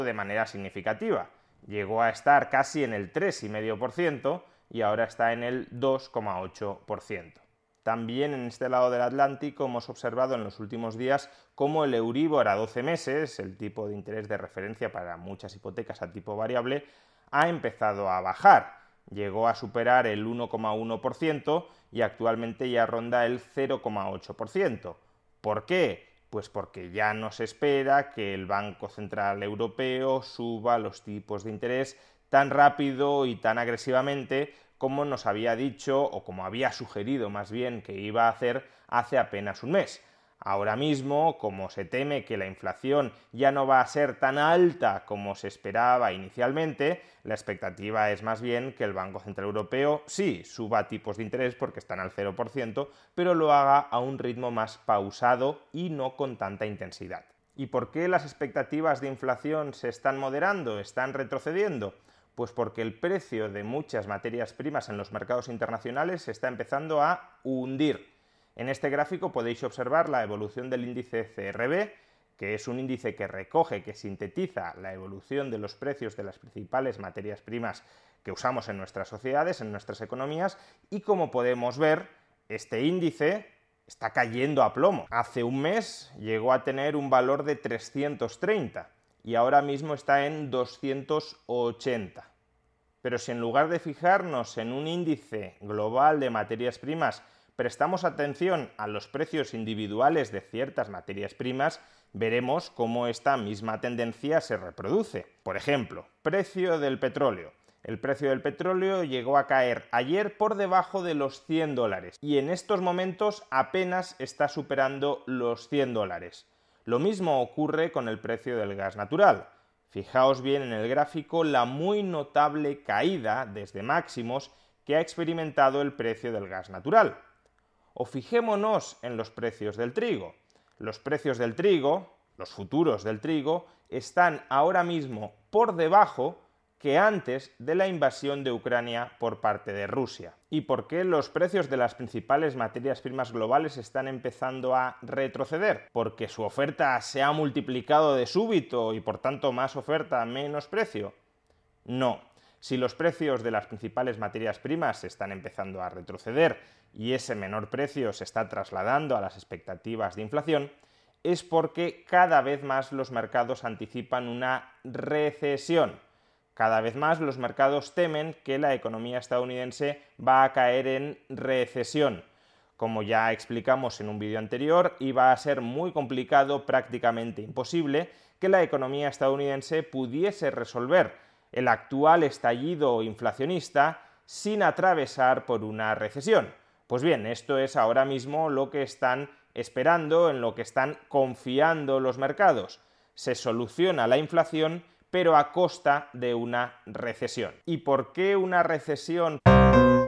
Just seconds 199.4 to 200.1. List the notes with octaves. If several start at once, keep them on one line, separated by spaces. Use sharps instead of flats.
C2 C5
B2 B3 C5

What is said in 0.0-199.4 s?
de manera significativa. Llegó a estar casi en el 3,5% y ahora está en el 2,8%. También en este lado del Atlántico hemos observado en los últimos días cómo el Euribor a 12 meses, el tipo de interés de referencia para muchas hipotecas a tipo variable, ha empezado a bajar. Llegó a superar el 1,1% y actualmente ya ronda el 0,8%. ¿Por qué? Pues porque ya no se espera que el Banco Central Europeo suba los tipos de interés tan rápido y tan agresivamente como nos había dicho o como había sugerido más bien que iba a hacer hace apenas un mes. Ahora mismo, como se teme que la inflación ya no va a ser tan alta como se esperaba inicialmente, la expectativa es más bien que el Banco Central Europeo sí suba tipos de interés porque están al 0%, pero lo haga a un ritmo más pausado y no con tanta intensidad. ¿Y por qué las expectativas de inflación se están moderando, están retrocediendo? Pues porque el precio de muchas materias primas en los mercados internacionales se está empezando a hundir. En este gráfico podéis observar la evolución del índice CRB, que es un índice que recoge, que sintetiza la evolución de los precios de las principales materias primas que usamos en nuestras sociedades, en nuestras economías, y como podemos ver, este índice está cayendo a plomo. Hace un mes llegó a tener un valor de 330 y ahora mismo está en 280. Pero si en lugar de fijarnos en un índice global de materias primas, prestamos atención a los precios individuales de ciertas materias primas, veremos cómo esta misma tendencia se reproduce. Por ejemplo, precio del petróleo. El precio del petróleo llegó a caer ayer por debajo de los 100 dólares y en estos momentos apenas está superando los 100 dólares. Lo mismo ocurre con el precio del gas natural. Fijaos bien en el gráfico la muy notable caída desde máximos que ha experimentado el precio del gas natural. O fijémonos en los precios del trigo. Los precios del trigo, los futuros del trigo, están ahora mismo por debajo que antes de la invasión de Ucrania por parte de Rusia. ¿Y por qué los precios de las principales materias primas globales están empezando a retroceder? ¿Porque su oferta se ha multiplicado de súbito y por tanto más oferta, menos precio? No. Si los precios de las principales materias primas están empezando a retroceder y ese menor precio se está trasladando a las expectativas de inflación, es porque cada vez más los mercados anticipan una recesión cada vez más los mercados temen que la economía estadounidense va a caer en recesión. Como ya explicamos en un vídeo anterior, iba a ser muy complicado, prácticamente imposible, que la economía estadounidense pudiese resolver el actual estallido inflacionista sin atravesar por una recesión. Pues bien, esto es ahora mismo lo que están esperando, en lo que están confiando los mercados. Se soluciona la inflación pero a costa de una recesión. ¿Y por qué una recesión